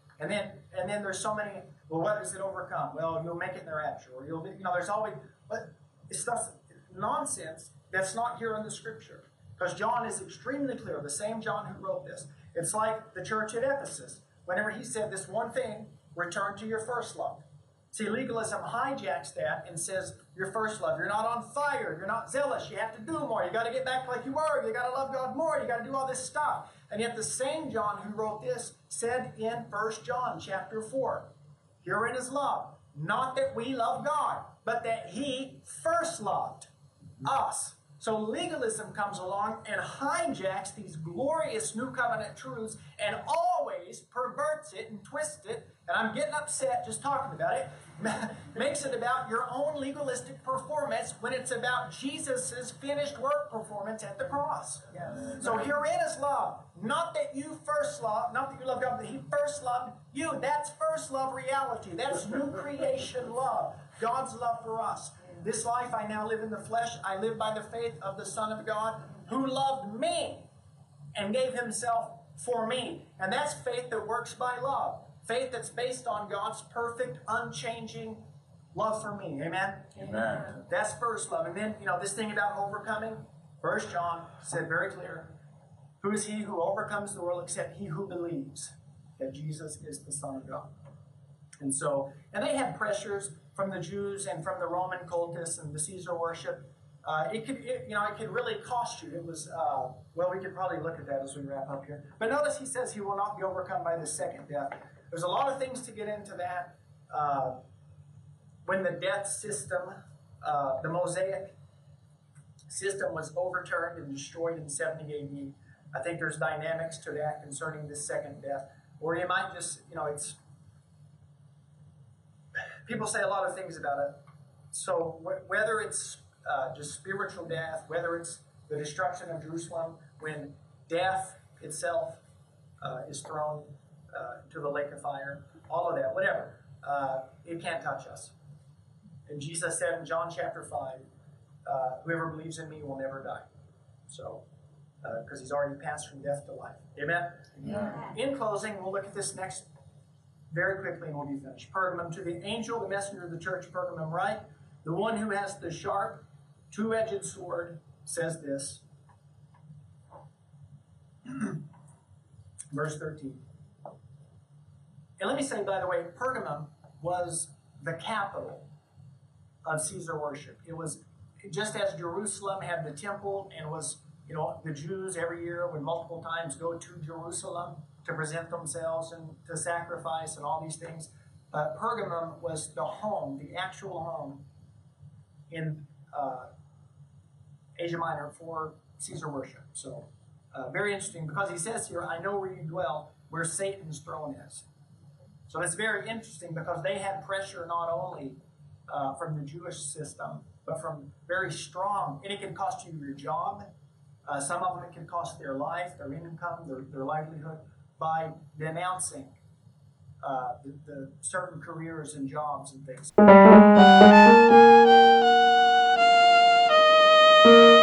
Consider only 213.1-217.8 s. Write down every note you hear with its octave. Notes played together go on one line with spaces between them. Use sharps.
G#3
G3
A3
G#3
G3 F#5
G#3
A5
A#3
A#3 G#5
G5
F#5
F5
D#5
A#3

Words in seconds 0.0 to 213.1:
And then and then there's so many, well, what does it overcome? Well, you'll make it in the rapture, or you'll you know, there's always but it's stuff nonsense that's not here in the scripture. Because John is extremely clear, the same John who wrote this. It's like the church at Ephesus. Whenever he said this one thing, return to your first love. See, legalism hijacks that and says, your first love, you're not on fire, you're not zealous, you have to do more, you got to get back like you were, you got to love God more, you got to do all this stuff. And yet the same John who wrote this said in 1 John chapter 4, herein is love, not that we love God, but that he first loved us. So legalism comes along and hijacks these glorious new covenant truths and always perverts it and twists it. And I'm getting upset just talking about it. Makes it about your own legalistic performance when it's about Jesus' finished work performance at the cross. So herein is love. Not that you first loved, not that you loved God, but He first loved you. That's first love reality. That's new creation love. God's love for us. This life I now live in the flesh, I live by the faith of the Son of God who loved me and gave himself for me. And that's faith that works by love. Faith that's based on God's perfect, unchanging love for me. Amen? Amen. That's first love. And then, you know, this thing about overcoming, First John said very clear Who is he who overcomes the world except he who believes that Jesus is the Son of God? And so, and they had pressures from the Jews and from the Roman cultists and the Caesar worship. Uh, it could, it, you know, it could really cost you. It was, uh, well, we could probably look at that as we wrap up here. But notice he says he will not be overcome by the second death. There's a lot of things to get into that. Uh, when the death system, uh, the Mosaic system was overturned and destroyed in 70 AD, I think there's dynamics to that concerning the second death. Or you might just, you know, it's people say a lot of things about it. So wh- whether it's uh, just spiritual death, whether it's the destruction of Jerusalem, when death itself uh, is thrown uh, to the lake of fire, all of that, whatever, uh, it can't touch us. And Jesus said in John chapter 5, uh, whoever believes in me will never die. So, because he's already passed from death to life. Amen? Amen. In closing, we'll look at this next very quickly and we'll be finished. Pergamum, to the angel, the messenger of the church, Pergamum, write, the one who has the sharp, two edged sword says this. Verse 13. And let me say, by the way, Pergamum was the capital of Caesar worship. It was just as Jerusalem had the temple and was, you know, the Jews every year would multiple times go to Jerusalem to present themselves and to sacrifice and all these things. But Pergamum was the home, the actual home in uh, Asia Minor for Caesar worship. So, uh, very interesting because he says here, I know where you dwell, where Satan's throne is. So, it's very interesting because they had pressure not only uh, from the Jewish system, but from very strong, and it can cost you your job. Uh, some of them it can cost their life, their income, their, their livelihood by denouncing uh, the, the, certain careers and jobs and things.